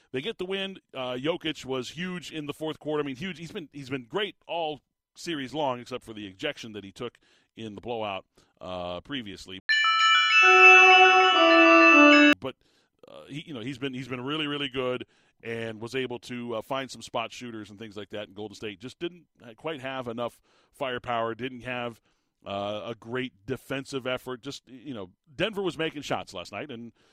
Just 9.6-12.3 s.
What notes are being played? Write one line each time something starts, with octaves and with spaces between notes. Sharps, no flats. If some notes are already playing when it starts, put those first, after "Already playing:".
A6 D7 F#7
E6
A6 D7 F#7
F#6
C#7 E7
F#4 F#6
C#7 E7
F#6
C#7 F#7
F#6
C#7 F#7
E4 D6
A6 E7
D6
A6 E7
D4 D6
G#6 C#7 F#7